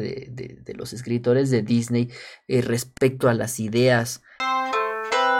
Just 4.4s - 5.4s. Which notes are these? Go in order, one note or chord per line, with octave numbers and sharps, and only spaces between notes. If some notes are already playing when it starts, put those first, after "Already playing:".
Already playing: C4 C5
A3
C4 B4